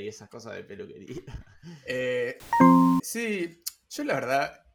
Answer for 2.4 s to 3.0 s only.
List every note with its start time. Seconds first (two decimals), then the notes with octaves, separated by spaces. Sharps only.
2.53 A#5
2.60 F3 C4 C6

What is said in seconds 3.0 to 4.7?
sí, yo la verdad